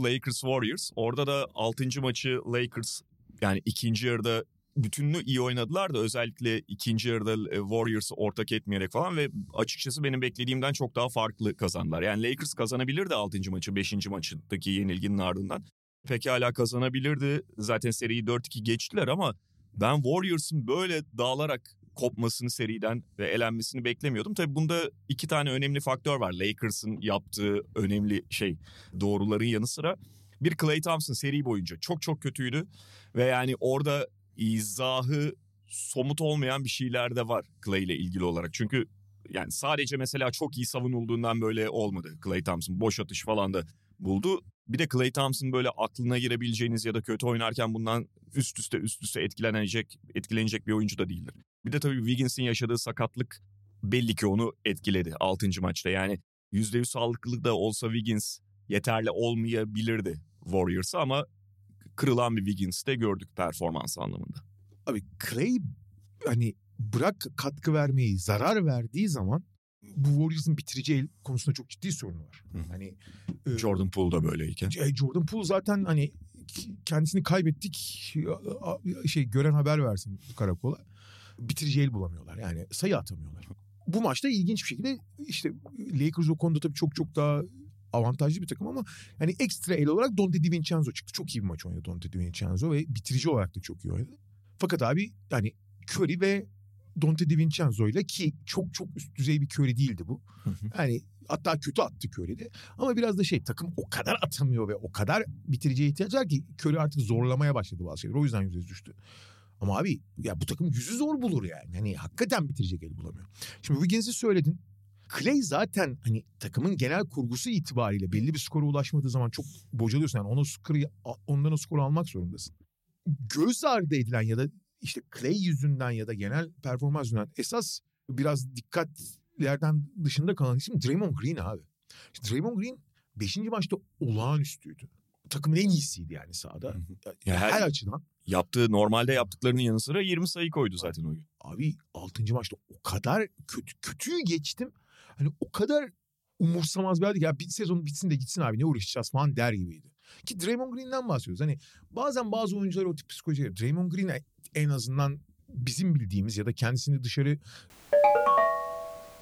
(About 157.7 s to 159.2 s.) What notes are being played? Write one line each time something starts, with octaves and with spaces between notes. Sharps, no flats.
D5
G#5
B4
C#6
E5